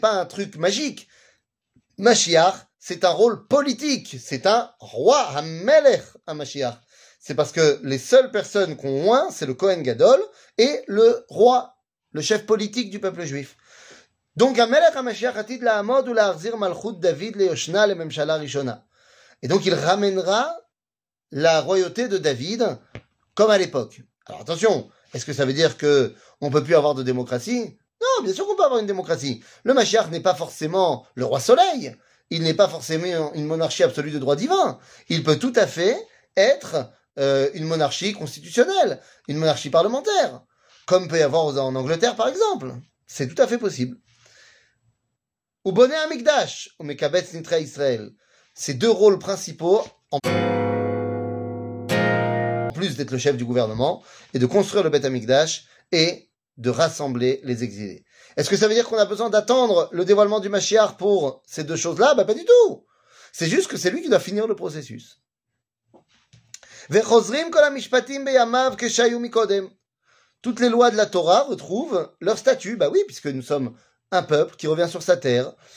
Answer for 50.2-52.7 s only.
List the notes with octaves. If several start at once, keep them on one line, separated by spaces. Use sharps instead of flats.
G#2 F3 B3 F#4
A#2 F3 G#3 D#4 A#4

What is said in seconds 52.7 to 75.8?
plus d'être le chef du gouvernement, est de construire le Beth Amikdash et de rassembler les exilés. Est-ce que ça veut dire qu'on a besoin d'attendre le dévoilement du Mashiach pour ces deux choses-là? Bah pas du tout. C'est juste que c'est lui qui doit finir le processus. Toutes les lois de la Torah retrouvent leur statut. Bah oui, puisque nous sommes un peuple qui revient sur sa terre